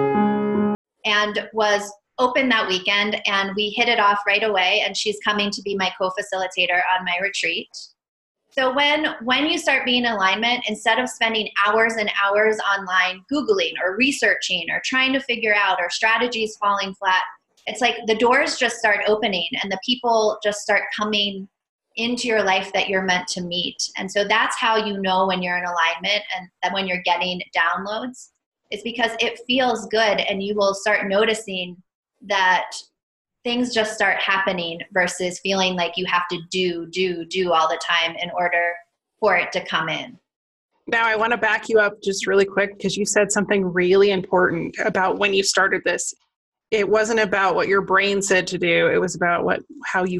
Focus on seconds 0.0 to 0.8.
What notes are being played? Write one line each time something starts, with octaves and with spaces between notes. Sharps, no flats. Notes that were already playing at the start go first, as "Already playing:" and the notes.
Already playing: C#3 G#4
G#3
G#3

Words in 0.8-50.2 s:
and was open that weekend. And we hit it off right away. And she's coming to be my co facilitator on my retreat. So when when you start being in alignment, instead of spending hours and hours online googling or researching or trying to figure out or strategies falling flat, it's like the doors just start opening and the people just start coming into your life that you're meant to meet. And so that's how you know when you're in alignment and when you're getting downloads is because it feels good and you will start noticing that things just start happening versus feeling like you have to do, do, do all the time in order for it to come in. Now, I want to back you up just really quick because you said something really important about when you started this. It wasn't about what your brain said to do, it was about what how you